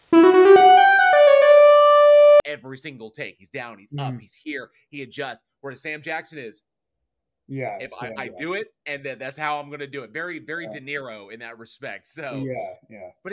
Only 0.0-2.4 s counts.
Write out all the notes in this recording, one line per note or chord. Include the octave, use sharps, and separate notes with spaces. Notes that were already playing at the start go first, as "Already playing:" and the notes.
E4
F#4
F#4
G4
F#5
G5
F#5
D5
C#5
D5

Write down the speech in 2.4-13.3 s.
every single take. He's down, he's mm. up, he's here, he adjusts. Whereas Sam Jackson is, yeah, if I, I, do it, and then that's how I'm going to do it. Very, very yeah. De Niro in that respect. So yeah, yeah. But